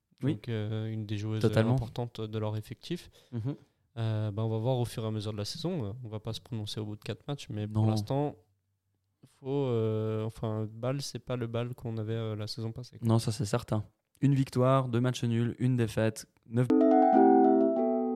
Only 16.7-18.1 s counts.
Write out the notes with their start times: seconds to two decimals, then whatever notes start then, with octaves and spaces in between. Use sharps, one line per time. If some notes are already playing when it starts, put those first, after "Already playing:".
Already playing: C4 D#4 A4
16.81 E5
16.91 F#5
17.02 G5
17.13 A3 C4 E4 G4 F#5
17.44 E5
17.61 E5
17.76 B3 F#4 A4 G5